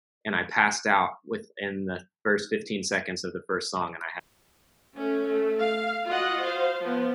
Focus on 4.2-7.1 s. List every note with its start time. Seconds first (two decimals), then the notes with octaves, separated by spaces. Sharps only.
4.97 A3 C#4
5.27 A3
5.58 F5
6.07 F4 F#4 D#5 F#5
6.41 C5 F5
6.80 F3 B3